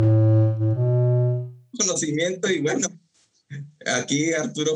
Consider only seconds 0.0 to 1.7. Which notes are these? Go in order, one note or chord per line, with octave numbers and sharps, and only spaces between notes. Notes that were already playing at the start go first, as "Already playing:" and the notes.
Already playing: A2
A2
B2